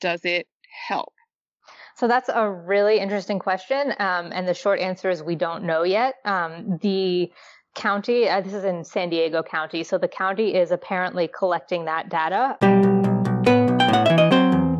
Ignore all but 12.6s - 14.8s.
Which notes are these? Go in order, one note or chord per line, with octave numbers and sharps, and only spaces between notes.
B1 G3 G4
B1
B1
B1
A2 B3 B4
B1
G5
A2 F#5
E3 E5
D#5
F#3 C4 C5
E2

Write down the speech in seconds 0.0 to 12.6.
Does it help? So that's a really interesting question. Um, and the short answer is we don't know yet. Um, the county, uh, this is in San Diego County. So the county is apparently collecting that data.